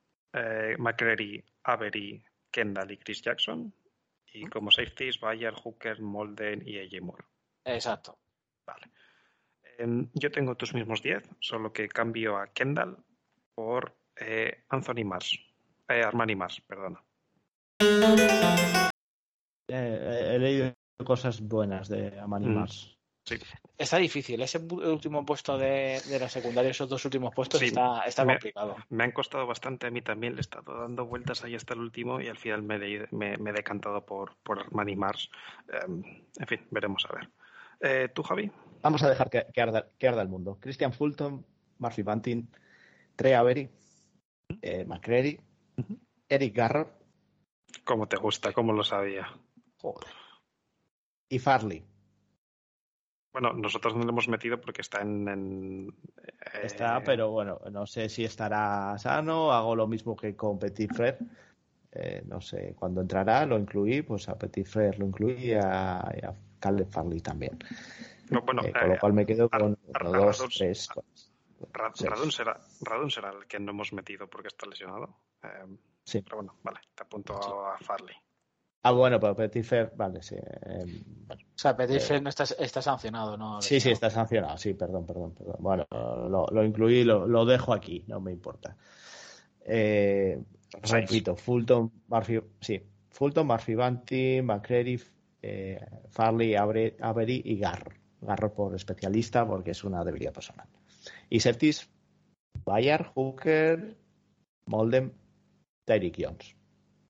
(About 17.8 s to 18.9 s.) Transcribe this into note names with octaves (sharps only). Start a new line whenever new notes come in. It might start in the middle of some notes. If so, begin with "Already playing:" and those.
G#3
A3
B4
G4
F3
C5
F#4